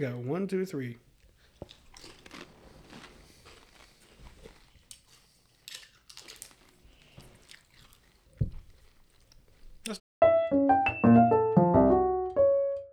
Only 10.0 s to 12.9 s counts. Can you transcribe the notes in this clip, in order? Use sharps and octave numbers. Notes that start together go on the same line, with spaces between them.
E5
C#4
G5
E7
A#2
F5
A4
F3
C2
F#4
C#5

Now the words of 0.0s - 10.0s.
go. One, two, three. That's